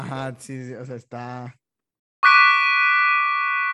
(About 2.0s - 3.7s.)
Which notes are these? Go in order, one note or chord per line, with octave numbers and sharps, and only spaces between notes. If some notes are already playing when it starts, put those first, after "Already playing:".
C#6 D6 F#6 B6 D7 D#7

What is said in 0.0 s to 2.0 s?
Ajá, sí, sí, o sea, está,